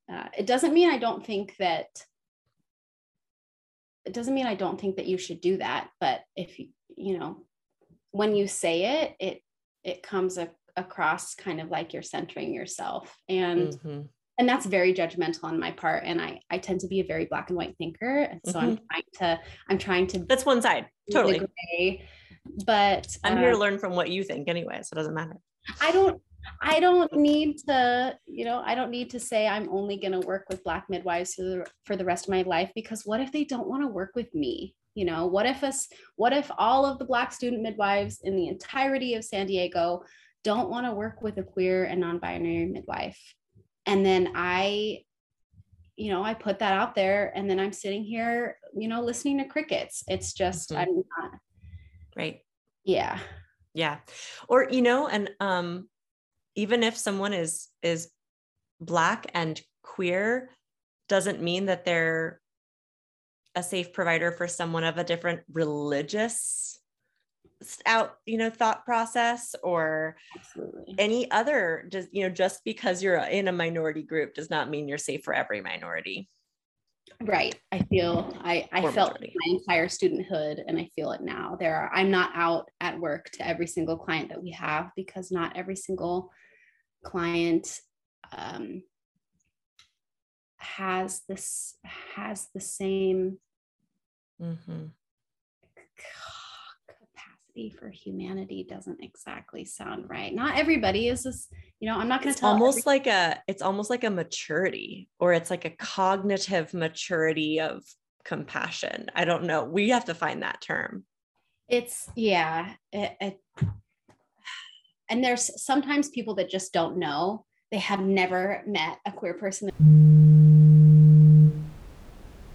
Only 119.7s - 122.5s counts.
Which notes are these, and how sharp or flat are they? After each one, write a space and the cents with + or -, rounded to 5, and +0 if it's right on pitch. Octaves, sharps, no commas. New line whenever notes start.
D#3 -30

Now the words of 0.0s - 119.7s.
Uh, it doesn't mean I don't think that it doesn't mean I don't think that you should do that, but if you you know when you say it, it it comes a, across kind of like you're centering yourself. And Mhm. and that's very judgmental on my part and i i tend to be a very black and white thinker. And so i'm trying to i'm trying to that's one side. Totally but i'm here to um, learn from what you think anyway so it doesn't matter. I don't i don't need to you know i don't need to say i'm only going to work with black midwives for the, for the rest of my life because what if they don't want to work with me? You know what if us what if all of the black student midwives in the entirety of san diego don't want to work with a queer and non-binary midwife? And then i you know i put that out there and then i'm sitting here you know listening to crickets. It's just Mhm. i'm not right? Yeah. Yeah. Or you know and um even if someone is is black and queer doesn't mean that they're a safe provider for someone of a different religious out you know thought process or absolutely. any other just you know just because you're in a minority group does not mean you're safe for every minority Right. I feel I, I Or felt majority. my entire studenthood and I feel it now. There are I'm not out at work to every single client that we have because not every single client um, has this has the same Mhm. Capacity for humanity doesn't exactly sound right. Not everybody is this, you know, I'm not going to tell almost every- like a it's almost like a maturity or it's like a cognitive maturity of compassion i don't know we have to find that term it's yeah it, it, and there's sometimes people that just don't know they have never met a queer person